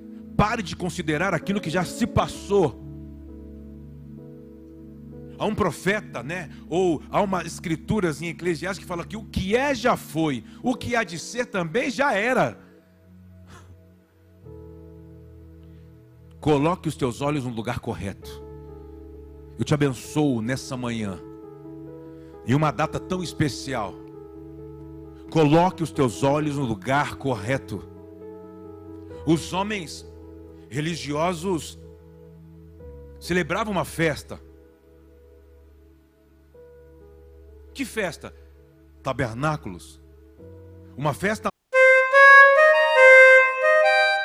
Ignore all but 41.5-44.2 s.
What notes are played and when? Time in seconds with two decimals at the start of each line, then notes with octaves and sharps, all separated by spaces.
41.74 C5
42.13 C#5
42.57 D#5
42.74 A#5
42.96 C5
43.63 D#5
43.84 G5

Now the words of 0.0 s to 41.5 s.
pare de considerar aquilo que já se passou. Há um profeta, né? Ou há uma escritura em Eclesiastes que fala que o que é já foi, o que há de ser também já era. Coloque os teus olhos no lugar correto. Eu te abençoo nessa manhã, em uma data tão especial. Coloque os teus olhos no lugar correto. Os homens religiosos celebravam uma festa. Que festa? Tabernáculos. Uma festa